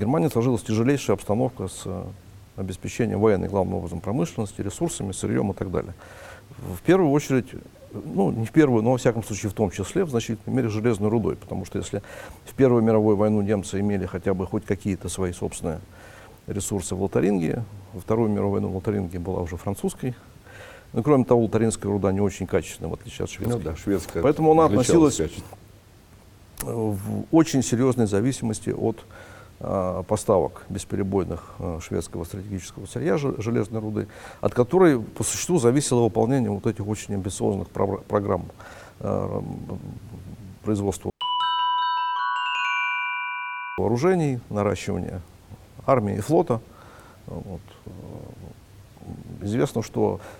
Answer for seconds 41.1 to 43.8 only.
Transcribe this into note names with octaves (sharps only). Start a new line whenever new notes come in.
B5 F#7
E6 G6 F#7
B5
E6 G6
A#5
C#6 F#6
A#5 F7
E7
C#6 F#6 D#7
D7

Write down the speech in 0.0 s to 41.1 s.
Германии сложилась тяжелейшая обстановка с обеспечением военной, главным образом, промышленности, ресурсами, сырьем и так далее. В первую очередь ну, не в первую, но во всяком случае в том числе в значительной мере железной рудой, потому что если в Первую мировую войну немцы имели хотя бы хоть какие-то свои собственные ресурсы в Лотаринге, во Вторую мировую войну в Лотаринге была уже французской, но, кроме того, лотаринская руда не очень качественная, в отличие от шведской. Ну, да, шведская Поэтому она относилась в очень серьезной зависимости от поставок бесперебойных э, шведского стратегического сырья железной руды, от которой по существу зависело выполнение вот этих очень амбициозных программ э, производства